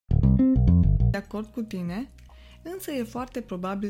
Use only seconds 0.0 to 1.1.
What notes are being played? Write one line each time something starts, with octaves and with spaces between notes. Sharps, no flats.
D1
C2
C4
B1
F2
G1
A#1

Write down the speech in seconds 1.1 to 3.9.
acord cu tine, însă e foarte probabil